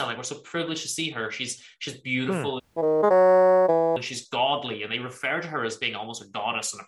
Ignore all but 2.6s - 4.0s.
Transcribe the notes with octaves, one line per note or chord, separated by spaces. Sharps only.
E3
D#3
G#3
F#3
E3